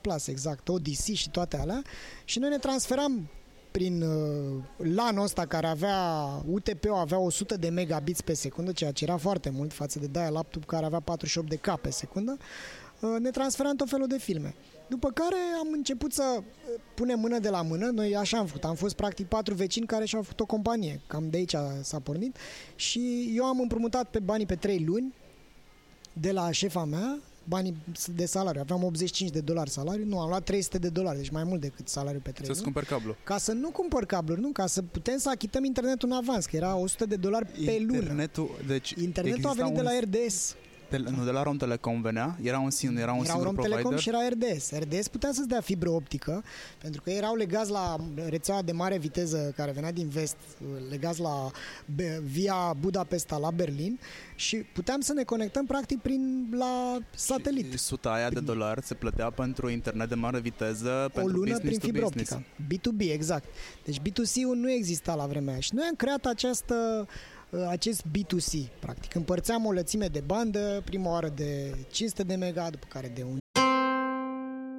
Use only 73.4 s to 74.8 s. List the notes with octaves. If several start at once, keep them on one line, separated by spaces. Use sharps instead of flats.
C4 C5